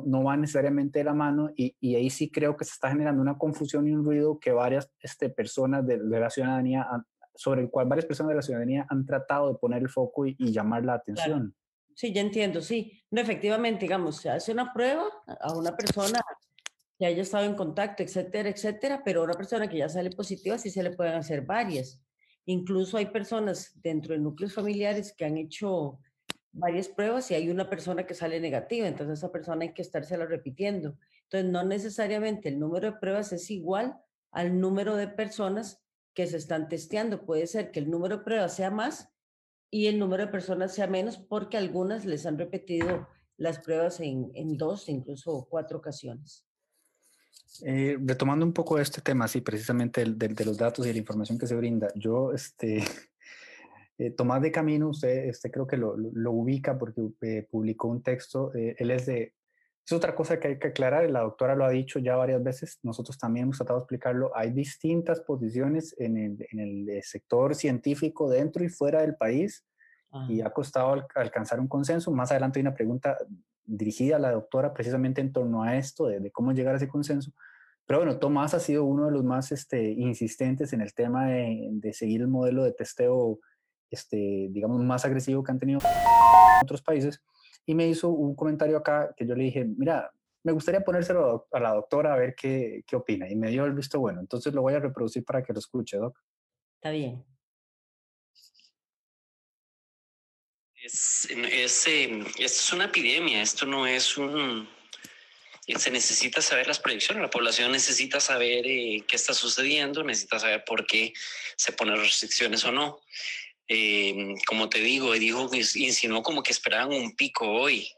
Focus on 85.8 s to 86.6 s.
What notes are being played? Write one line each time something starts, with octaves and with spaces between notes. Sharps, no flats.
F5
A#5
C6
F#5
A6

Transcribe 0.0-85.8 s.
no van necesariamente de la mano y, y, ahí sí creo que se está generando una confusión y un ruido que varias este, personas de, la ciudadanía, sobre el cual varias personas de la ciudadanía han tratado de poner el foco y, llamar la atención. Sí, ya entiendo, sí. No, efectivamente, digamos, se hace una prueba a una persona que haya estado en contacto, etcétera, etcétera, pero a una persona que ya sale positiva sí se le pueden hacer varias. Incluso hay personas dentro de núcleos familiares que han hecho varias pruebas y hay una persona que sale negativa, entonces esa persona hay que estársela repitiendo. Entonces, no necesariamente el número de pruebas es igual al número de personas que se están testeando. Puede ser que el número de pruebas sea más y el número de personas sea menos porque algunas les han repetido las pruebas en, en dos, incluso cuatro ocasiones. Eh, retomando un poco este tema, sí, precisamente de, de, los datos y la información que se brinda, yo este, Eh, Tomás de Camino, usted, este, creo que lo, lo, ubica porque eh, publicó un texto, eh, él es de... Es otra cosa que hay que aclarar, la doctora lo ha dicho ya varias veces, nosotros también hemos tratado de explicarlo, hay distintas posiciones en el, en el sector científico dentro y fuera del país y ha costado alcanzar un consenso. Más adelante hay una pregunta dirigida a la doctora precisamente en torno a esto, de, de cómo llegar a ese consenso. Pero bueno, Tomás ha sido uno de los más este, insistentes en el tema de, de seguir el modelo de testeo este, digamos, más agresivo que han tenido